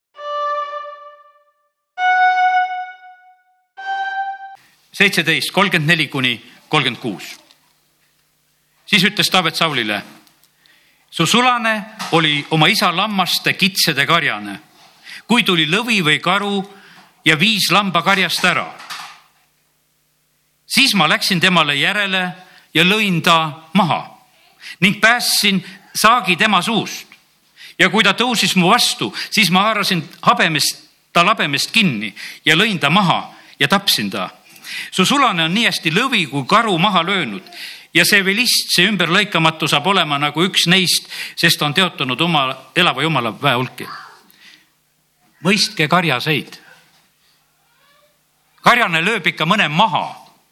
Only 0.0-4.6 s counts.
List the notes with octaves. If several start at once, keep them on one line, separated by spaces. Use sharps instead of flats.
D5
F#5
G5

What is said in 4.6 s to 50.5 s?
seitseteist, kolmkümmend neli kuni kolmkümmend kuus. siis ütles Taavet Saulile. su sulane oli oma isa lammaste kitsede karjane, kui tuli lõvi või karu ja viis lamba karjast ära. siis ma läksin temale järele ja lõin ta maha ning päästsin saagi tema suust. ja kui ta tõusis mu vastu, siis ma haarasin habemest ta labemest kinni ja lõin ta maha ja tapsin ta. su sulane on nii hästi lõvi kui karu maha löönud ja see vilist, see ümberlõikamatu saab olema nagu üks neist, sest on teotanud oma elava jumala väehulki. mõistke karjaseid. karjane lööb ikka mõne maha.